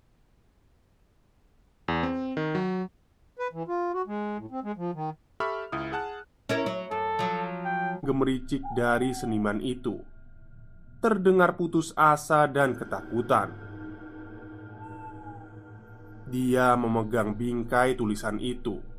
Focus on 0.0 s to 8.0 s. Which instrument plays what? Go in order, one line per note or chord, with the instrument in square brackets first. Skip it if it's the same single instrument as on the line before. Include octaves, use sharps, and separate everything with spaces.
[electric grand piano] E2
C4
D#3
F#3
[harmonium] B4
E3
F4
F#4
G#3
A2
C4
G#3
F3
D#3
[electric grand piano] G4 A4 E5 B5 C#6 F6
C#2 E4 D#6
G#4 F#5 A5 F#6
[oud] C#4 E4 A#4
F#3
[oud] F#2 [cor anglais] A4
[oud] F3 F#3
[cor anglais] G5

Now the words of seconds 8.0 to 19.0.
gemericik dari seniman itu. Terdengar putus asa dan ketakutan. Dia memegang bingkai tulisan itu,